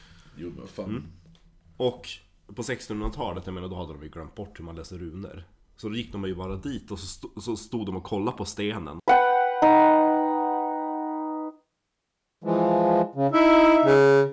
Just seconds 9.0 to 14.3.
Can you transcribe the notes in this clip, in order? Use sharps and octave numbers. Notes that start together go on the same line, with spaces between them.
B4 F#5 G5
D#4
E3 F3 G#3
C#3
D#4 E4 E5
C#3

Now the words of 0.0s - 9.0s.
Jo men fan. Mm. Och på 1600-talet, jag menar då hade de ju glömt bort hur man läser runor. Så då gick de ju bara dit och så, sto- så stod de och kollade på stenen